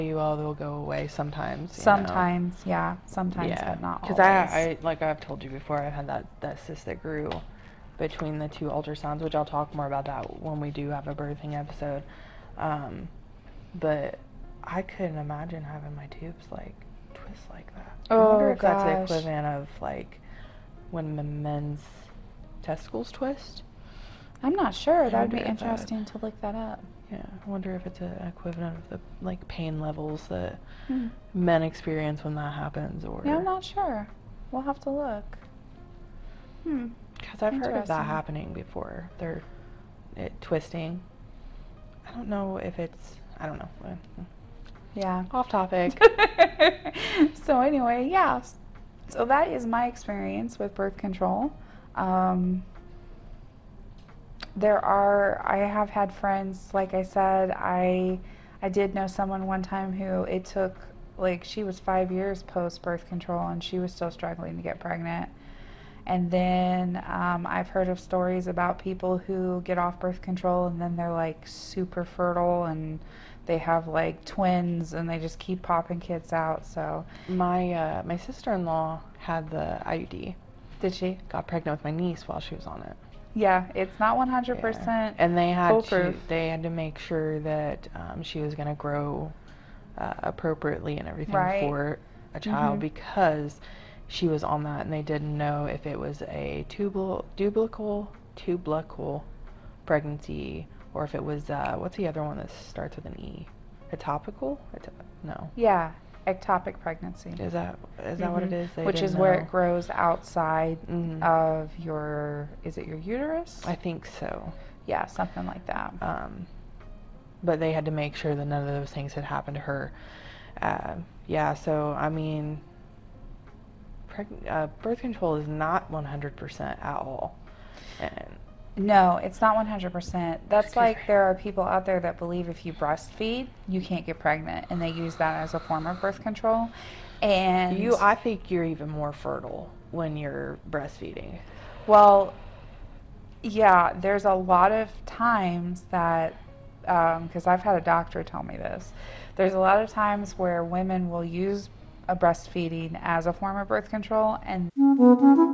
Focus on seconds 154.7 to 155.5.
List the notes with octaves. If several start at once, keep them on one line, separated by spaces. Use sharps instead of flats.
C#4
B3
C#4
E4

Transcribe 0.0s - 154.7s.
you, oh, they'll go away sometimes. you know. sometimes, yeah, sometimes, yeah, but not always. Because I, I, like I've told you before, I've had that that cyst that grew between the two ultrasounds, which I'll talk more about that when we do have a birthing episode. Um, but I couldn't imagine having my tubes like twist like that. I wonder Oh, if that's the equivalent of like when men's testicles twist. I'm not sure. That would be if that- interesting to look that up. Yeah, I wonder if it's an equivalent of the like pain levels that Hmm. men experience when that happens, or Yeah, I'm not sure. We'll have to look. Hmm. Because I've heard of that happening before. They're it, twisting. I don't know if it's. I don't know. Yeah. Off topic. so anyway, yeah. So that is my experience with birth control. Um, there are I have had friends like I said I I did know someone one time who it took like she was 5 years post birth control and she was still struggling to get pregnant. And then um, I've heard of stories about people who get off birth control and then they're like super fertile and they have like twins and they just keep popping kids out. So, my uh, my sister in law had the IUD. did she? Got pregnant with my niece while she was on it. Yeah, it's not 100%. Yeah. And they had to they had to make sure that um, she was going to grow uh, appropriately and everything Right. for a child Mhm. because she was on that and they didn't know if it was a tubal tubulical tubulical pregnancy or if it was uh, what's the other one that starts with an E? Etopical? Eti- no. Yeah, ectopic pregnancy. Is that is that what it Mhm. is? They Which is didn't where it grows outside Mhm. of your, is it your uterus? I think so. yeah, something like that. Um, but they had to make sure that none of those things had happened to her. Uh, yeah, so I mean, preg- uh, birth control is not 100% at all. And No, it's not 100%. That's like there are people out there that believe if you breastfeed, you can't get pregnant, and they use that as a form of birth control. And you, I think you're even more fertile when you're breastfeeding. Well, yeah, there's a lot of times that, um, because I've had a doctor tell me this, there's a lot of times where women will use breastfeeding as a form of birth control, and